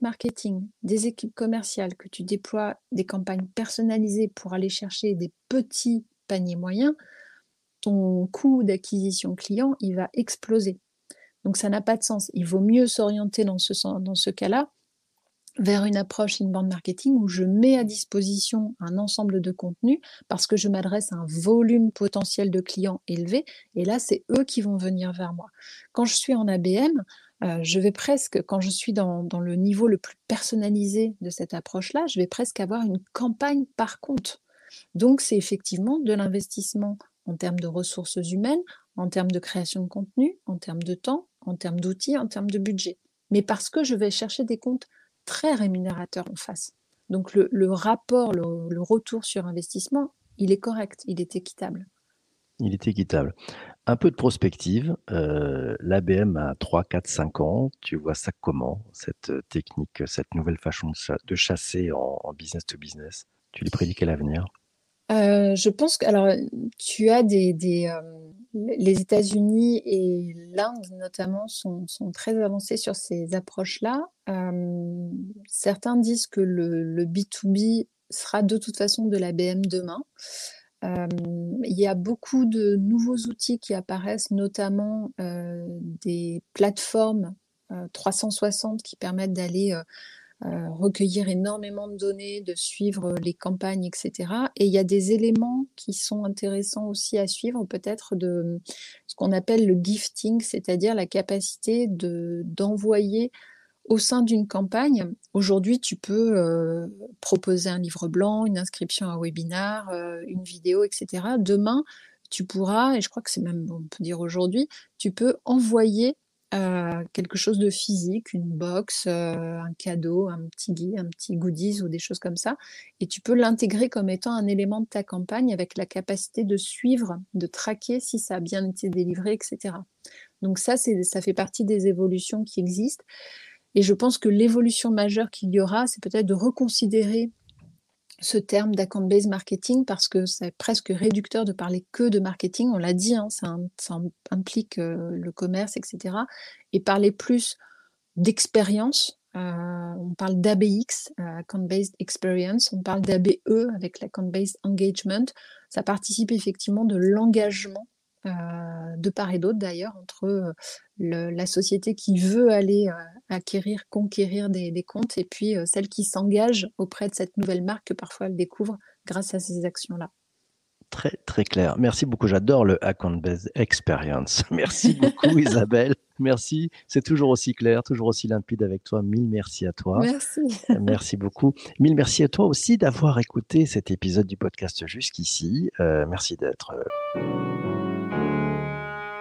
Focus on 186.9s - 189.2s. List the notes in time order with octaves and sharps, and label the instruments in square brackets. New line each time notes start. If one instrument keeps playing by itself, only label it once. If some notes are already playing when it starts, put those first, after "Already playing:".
Already playing: [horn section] D5
[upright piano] E1 E2 D3 F#3 C#4 [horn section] F#4
[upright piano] G#2 F#3 C#4 E4
[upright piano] D2 D3 F#3 A3 [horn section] G#3